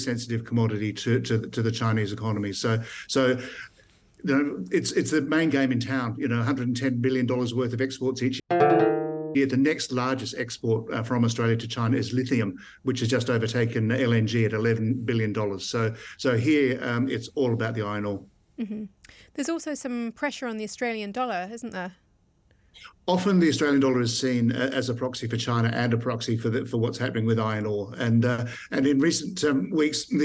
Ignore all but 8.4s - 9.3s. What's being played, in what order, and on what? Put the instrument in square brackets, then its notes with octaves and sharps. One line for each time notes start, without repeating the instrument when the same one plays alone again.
[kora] F3
D3
E3
D#3